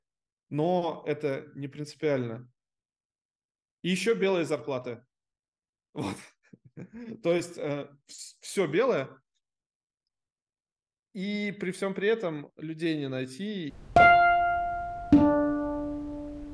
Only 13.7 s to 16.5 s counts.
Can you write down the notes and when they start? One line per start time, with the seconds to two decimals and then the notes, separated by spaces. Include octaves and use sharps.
13.96 F5
15.13 D4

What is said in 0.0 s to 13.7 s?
Но это не принципиально. И еще белые зарплаты. Вот. То есть э, все белое, и при всем при этом людей не найти,